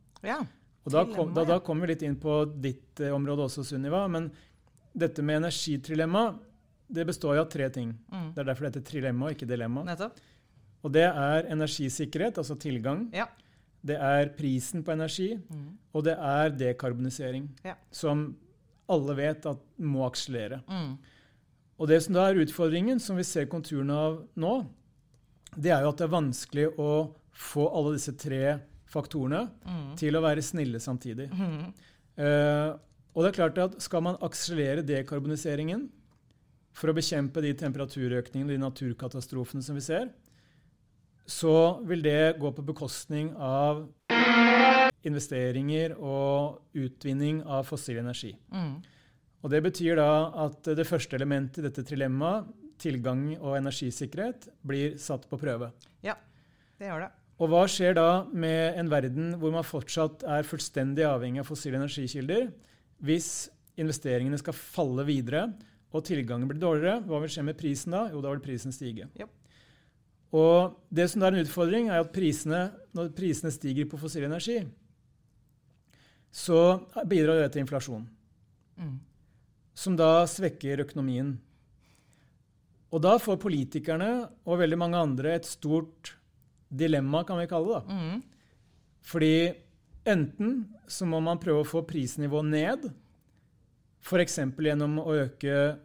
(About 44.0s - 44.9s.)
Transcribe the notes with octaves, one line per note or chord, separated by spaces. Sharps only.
A#3
B3
A#3
B3
C4
C4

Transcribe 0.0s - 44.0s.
Ja, og da, kom, da, da kommer vi litt inn på ditt eh, område også, Sunniva. Men dette med energitrilemma det består jo av tre ting. Mm. Det er derfor det heter trilemma, ikke dilemma. Nettopp. Og det er energisikkerhet, altså tilgang. Ja. Det er prisen på energi, mm. og det er dekarbonisering. Ja. Som alle vet at må akselere. Mm. Og det som da er utfordringen, som vi ser konturene av nå, det er jo at det er vanskelig å få alle disse tre faktorene mm. til å være snille samtidig. Mm. Uh, og det er klart at Skal man akselerere dekarboniseringen for å bekjempe de temperaturøkningene og de naturkatastrofene som vi ser, så vil det gå på bekostning av